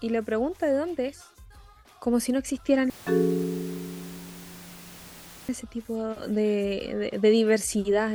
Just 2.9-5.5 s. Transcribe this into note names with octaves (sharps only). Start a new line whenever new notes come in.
F3 C#4 F#4 G#4 A4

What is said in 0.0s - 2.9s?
y le pregunta de dónde es como si no existieran